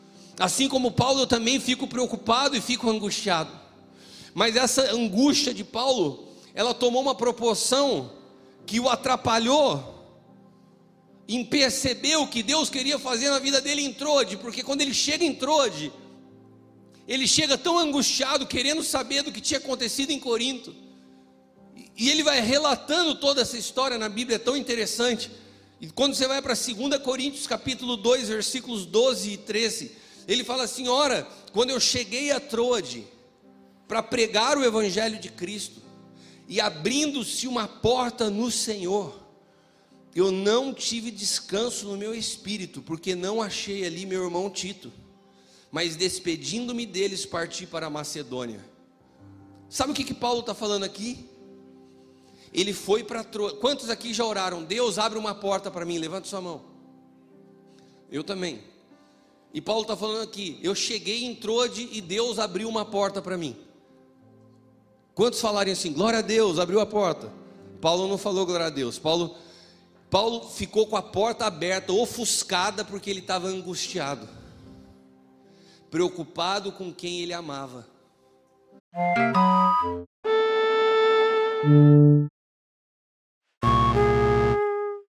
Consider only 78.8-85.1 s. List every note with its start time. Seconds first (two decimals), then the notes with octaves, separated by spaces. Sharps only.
78.95 F3 F5
79.16 C3 A#3 E5
79.35 F#3 B5 D#6
79.80 F2
80.26 A4
81.65 D3
83.63 C2 A#2 C#6
83.95 G#4